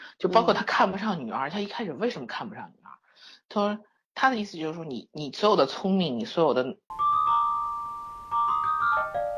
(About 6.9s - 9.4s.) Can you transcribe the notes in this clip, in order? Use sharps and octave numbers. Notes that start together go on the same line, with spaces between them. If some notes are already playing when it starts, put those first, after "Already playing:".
Already playing: A5 C6
D6
D#6
A#5 D6
A#5 D6
C6 D#6
D#6 G6
D6 F6
A5
D#5 G5
D5 F5